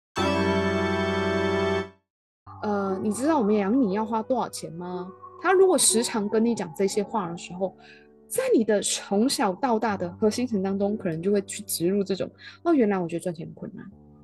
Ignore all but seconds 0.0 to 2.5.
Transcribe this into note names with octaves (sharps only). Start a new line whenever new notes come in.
F#2 G3 E4 A5 C#6 G6